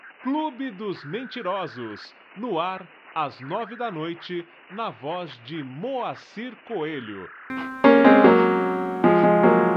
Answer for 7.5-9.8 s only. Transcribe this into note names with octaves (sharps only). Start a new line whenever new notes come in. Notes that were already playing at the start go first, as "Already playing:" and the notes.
Already playing: C4
A#3 C#4
G#3 C4
F#3 A#3
F3 G#3
F3 G#3
F#3 A#3